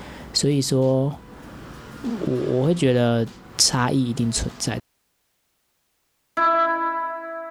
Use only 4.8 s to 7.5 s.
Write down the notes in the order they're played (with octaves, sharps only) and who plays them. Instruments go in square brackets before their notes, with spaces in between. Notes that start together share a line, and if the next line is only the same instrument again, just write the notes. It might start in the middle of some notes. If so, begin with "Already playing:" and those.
[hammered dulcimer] E4